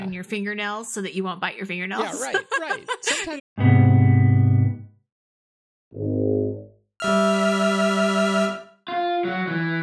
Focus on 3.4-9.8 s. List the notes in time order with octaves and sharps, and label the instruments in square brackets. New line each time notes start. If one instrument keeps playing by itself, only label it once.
[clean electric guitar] G#2 C3 B3
[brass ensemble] G#1
[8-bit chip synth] G3 E5 F6
[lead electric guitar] F4
F#3
E3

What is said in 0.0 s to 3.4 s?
in your fingernails so that you won't bite your fingernails. Yeah, right, right. Sometimes